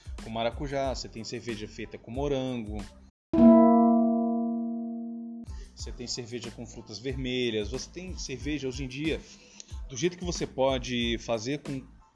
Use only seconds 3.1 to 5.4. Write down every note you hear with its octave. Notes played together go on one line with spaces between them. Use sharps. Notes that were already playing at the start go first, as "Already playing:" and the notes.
A#3 E4